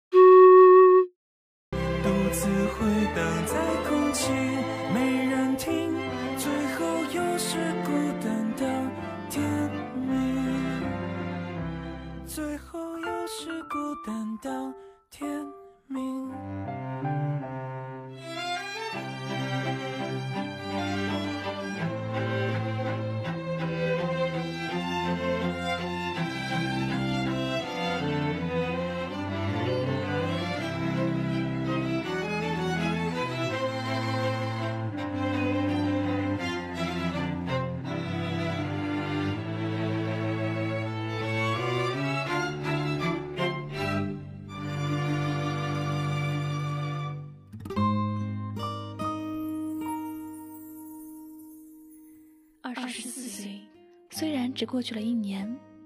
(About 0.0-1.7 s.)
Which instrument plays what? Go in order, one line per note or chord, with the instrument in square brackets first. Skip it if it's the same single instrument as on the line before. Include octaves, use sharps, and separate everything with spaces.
[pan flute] F#4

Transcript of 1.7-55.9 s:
独自回荡在空气，没人听，最后又是孤单到天明。最后又是孤单到过去了一年，